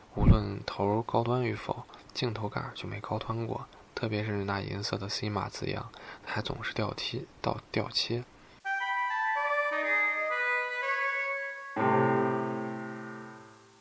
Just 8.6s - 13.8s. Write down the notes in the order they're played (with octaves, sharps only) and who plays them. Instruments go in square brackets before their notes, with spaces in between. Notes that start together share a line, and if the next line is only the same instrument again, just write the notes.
[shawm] G5
B5
A5
D5
D#4
G#4
D#5
B4
B4
C#5
[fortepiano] A2 C3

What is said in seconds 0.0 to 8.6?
无论头高端与否，镜头盖就没高端过。特别是那银色的 C 码字样，还总是掉漆到掉漆。